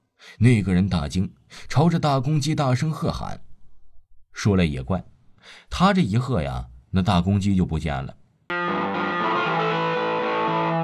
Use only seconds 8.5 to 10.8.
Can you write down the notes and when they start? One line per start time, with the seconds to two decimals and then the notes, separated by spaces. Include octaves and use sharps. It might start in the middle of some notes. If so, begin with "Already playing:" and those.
Already playing: F3
8.68 G2
8.94 F3
9.20 A2 E4
9.35 F4
9.46 E3 G4
9.59 A4
9.70 A2 B4
9.97 A2
10.22 A2
10.48 E3